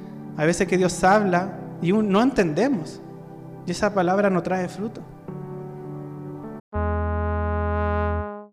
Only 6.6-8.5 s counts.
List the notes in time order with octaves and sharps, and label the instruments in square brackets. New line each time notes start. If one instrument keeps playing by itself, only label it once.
[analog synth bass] E2 [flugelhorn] G#3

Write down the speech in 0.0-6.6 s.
A veces que Dios habla y no entendemos y esa palabra no trae fruto.